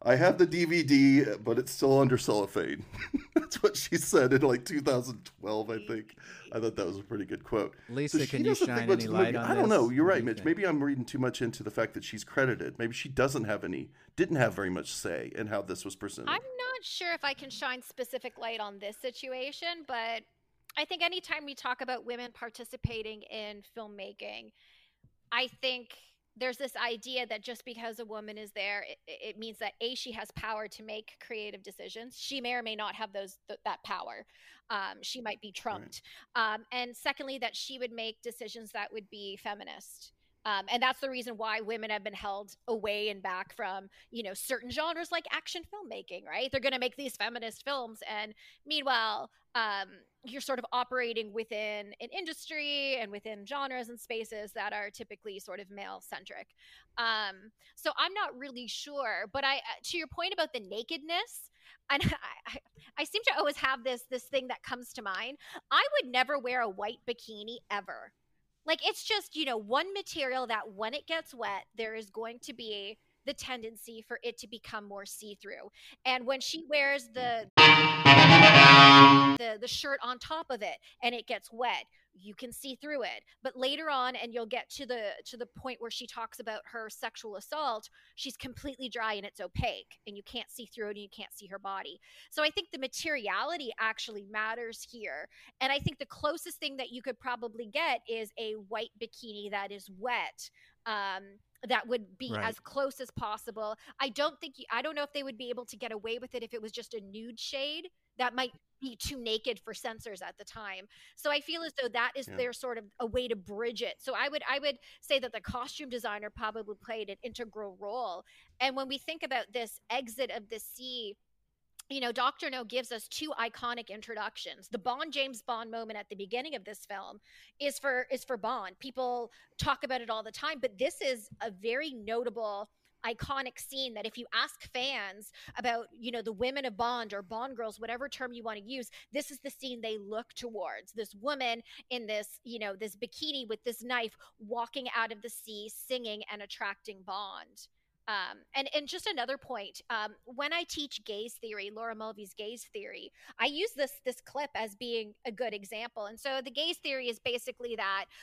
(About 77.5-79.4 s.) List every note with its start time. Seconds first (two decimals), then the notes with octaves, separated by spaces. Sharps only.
77.58 D#3
78.06 C#3
78.17 D#3
78.30 E3
78.43 D#3
78.55 C#3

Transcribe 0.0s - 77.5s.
I have the DVD, but it's still under cellophane. That's what she said in like 2012, I think. I thought that was a pretty good quote. Lisa, so can you shine any light on I don't know. You're right, Mitch. Maybe I'm reading too much into the fact that she's credited. Maybe she doesn't have any, didn't have very much say in how this was presented. I'm not sure if I can shine specific light on this situation, but I think anytime we talk about women participating in filmmaking, I think there's this idea that just because a woman is there it, it, means that a she has power to make creative decisions. She may or may not have those th- that power. Um, she might be trumped. Right. um, and secondly that she would make decisions that would be feminist um, and that's the reason why women have been held away and back from, you know, certain genres like action filmmaking, right? They're going to make these feminist films. And meanwhile, um, you're sort of operating within an industry and within genres and spaces that are typically sort of male centric. Um, so I'm not really sure, but I, uh, to your point about the nakedness, and I, I, seem to always have this this thing that comes to mind. I would never wear a white bikini ever. Like it's just, you know, one material that when it gets wet, there is going to be the tendency for it to become more see-through. And when she wears the mm-hmm.